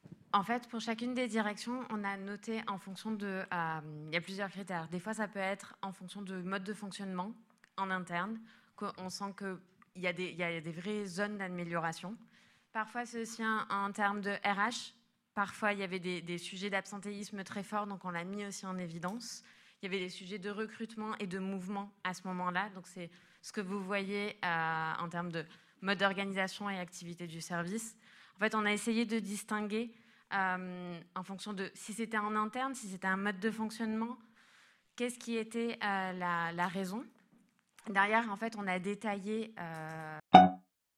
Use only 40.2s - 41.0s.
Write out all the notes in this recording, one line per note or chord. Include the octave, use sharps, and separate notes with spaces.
F#2 F#5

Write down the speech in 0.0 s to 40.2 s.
en fait, pour chacune des directions, on a noté en fonction de. Euh, il y a plusieurs critères. Des fois, ça peut être en fonction de mode de fonctionnement en interne, qu'on sent qu'il y, a des, y a des vraies zones d'amélioration. Parfois, c'est aussi en termes de RH. Parfois, il y avait des, des sujets d'absentéisme très forts, donc on l'a mis aussi en évidence. Il y avait des sujets de recrutement et de mouvement à ce moment-là. Donc c'est ce que vous voyez euh, en termes de mode d'organisation et activité du service. En fait, on a essayé de distinguer euh, en fonction de si c'était en interne, si c'était un mode de fonctionnement, qu'est-ce qui était euh, la, la, raison. Derrière, en fait, on a détaillé